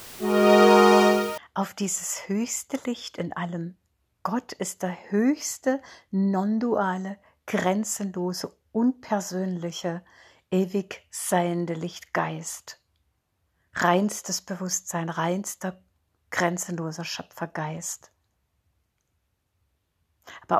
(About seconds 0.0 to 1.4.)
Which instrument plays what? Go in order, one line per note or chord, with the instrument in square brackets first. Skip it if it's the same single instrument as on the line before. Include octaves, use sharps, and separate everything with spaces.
[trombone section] G#3 F#4 [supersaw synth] A#4 D#5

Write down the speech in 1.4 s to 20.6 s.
auf dieses höchste Licht in allem. Gott ist der höchste, non-duale, grenzenlose, unpersönliche, ewig seiende Lichtgeist. Reinstes Bewusstsein, reinster grenzenloser Schöpfergeist. Aber